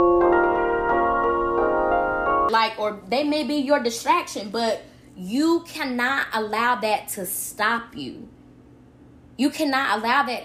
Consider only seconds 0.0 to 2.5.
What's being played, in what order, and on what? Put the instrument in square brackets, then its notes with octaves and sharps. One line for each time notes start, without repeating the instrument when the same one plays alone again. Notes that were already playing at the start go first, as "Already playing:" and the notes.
Already playing: [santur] F3 C#5
G3 A#3 D#4 C5
A#4
A#4
A#4
A#3 C#4 F4 A#4
A#4
G#3 C4 D#4 G5
F5
G#3 D#4 C#5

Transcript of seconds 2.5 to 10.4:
like, or they may be your distraction, but you cannot allow that to stop you. You cannot allow that